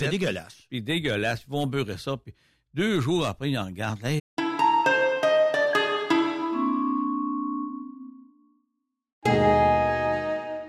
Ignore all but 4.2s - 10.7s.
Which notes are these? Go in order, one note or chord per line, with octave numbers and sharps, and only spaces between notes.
E4
A#5
C5
D#5
D5
G#4
E4
A#3 C4 D4 C#6
D#2 G#2 B2 D#4 G#4 G#5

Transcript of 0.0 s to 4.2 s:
c'est dégueulasse. Puis dégueulasse, ils vont beurrer ça, puis deux jours après, ils en regardent,